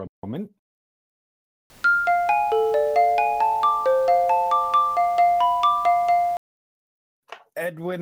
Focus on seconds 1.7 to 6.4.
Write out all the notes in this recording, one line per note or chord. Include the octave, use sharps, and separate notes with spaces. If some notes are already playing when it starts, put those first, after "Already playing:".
F6
F5
G#5
A4
D5
F5
G#5
A5
D6
C5
F5
A5
D6
D6
F5
F5
B5
D6
F5
F5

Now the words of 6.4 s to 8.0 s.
Edwin